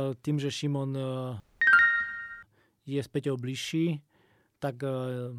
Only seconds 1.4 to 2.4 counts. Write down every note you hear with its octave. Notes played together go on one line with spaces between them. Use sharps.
A#6
G6
F6
A#6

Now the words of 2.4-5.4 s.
je s Peťou bližší, tak